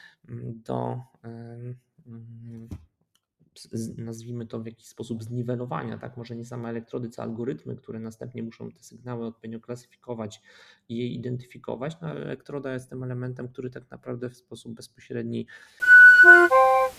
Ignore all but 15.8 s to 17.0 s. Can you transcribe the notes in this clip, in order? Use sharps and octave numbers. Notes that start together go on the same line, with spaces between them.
F#6
F4 F#6
C5 G5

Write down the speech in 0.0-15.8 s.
mm, do mm, nazwijmy to w jakiś sposób zniwelowania, tak? Może nie same elektrody, co algorytmy, które następnie muszą te sygnały odpowiednio klasyfikować i je identyfikować, no ale elektroda jest tym elementem, który tak naprawdę w sposób bezpośredni